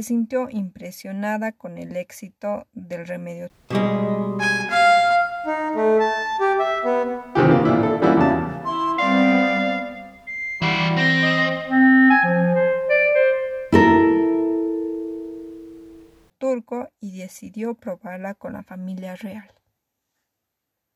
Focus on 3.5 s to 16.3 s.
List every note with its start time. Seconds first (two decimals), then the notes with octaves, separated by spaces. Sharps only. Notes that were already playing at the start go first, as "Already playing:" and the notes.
3.70 B2 G3 G#3
4.40 G#5
4.70 F5
5.46 D#4
5.75 A3
6.00 A5
6.40 G4
6.59 E5
6.84 B3
7.35 C3 D#3 E3 G4
7.49 D3 E3 A#3
7.65 A#2 D4 E4
7.82 D4 A4
8.02 E3 G3 A#3 C#4 E4 F#4
8.17 E2 C#3 A5
8.65 E4 C6
8.99 G3 B3 C4 D5 F5
10.27 C7
10.62 E3 G3 E4 F#4
10.97 C4 A#6
11.22 D#5
11.68 C4
12.10 G#5
12.24 F3
12.55 C5
12.90 D5
13.14 C5
13.72 E4 A4 A#4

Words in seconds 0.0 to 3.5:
sintió impresionada con el éxito del remedio